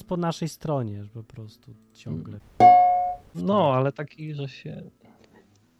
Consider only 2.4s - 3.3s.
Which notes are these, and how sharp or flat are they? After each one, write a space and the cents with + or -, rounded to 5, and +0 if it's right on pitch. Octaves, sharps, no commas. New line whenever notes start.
C#5 +0 F#5 -45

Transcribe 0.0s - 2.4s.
po naszej stronie, po prostu ciągle.